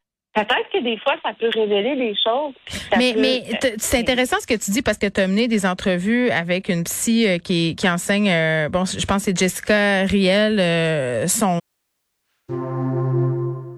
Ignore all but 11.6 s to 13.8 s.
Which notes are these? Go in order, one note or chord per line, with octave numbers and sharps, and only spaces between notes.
C3 F4